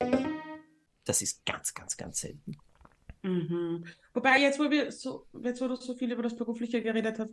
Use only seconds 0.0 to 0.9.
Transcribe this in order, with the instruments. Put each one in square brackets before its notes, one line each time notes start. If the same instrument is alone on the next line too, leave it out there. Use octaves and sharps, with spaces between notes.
[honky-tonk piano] B3
C4
D#4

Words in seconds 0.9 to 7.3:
das ist ganz, ganz, ganz selten. Mhm. Wobei jetzt, wo wir so, jetzt wo du so viel über das Berufliche geredet hast,